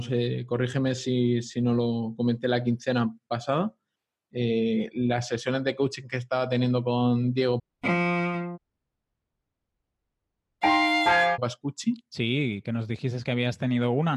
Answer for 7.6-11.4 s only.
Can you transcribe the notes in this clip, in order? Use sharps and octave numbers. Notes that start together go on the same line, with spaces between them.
F3
D#4 F5 G5 A#5 C6 D7
F3 G4 G#5 A5